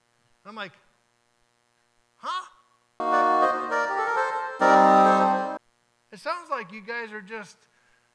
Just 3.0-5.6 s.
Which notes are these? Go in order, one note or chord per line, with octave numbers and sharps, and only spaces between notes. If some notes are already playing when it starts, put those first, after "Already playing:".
Already playing: A#3 D#4 F#4
D5 F#5
C5 D#5
A#4 D5
G4
A4
A#4
A4 C5
G3 C4 D#4 A#4 D5
A4 C5